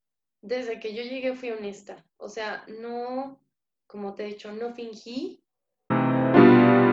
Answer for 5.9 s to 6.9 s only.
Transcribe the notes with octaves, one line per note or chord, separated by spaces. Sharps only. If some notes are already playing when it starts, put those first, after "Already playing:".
Already playing: C3 E3 A3 C4 D#4
B2 G3 B3 D4 F4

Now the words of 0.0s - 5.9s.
desde que yo llegué fui honesta. O sea, no, como te he dicho, no fingí,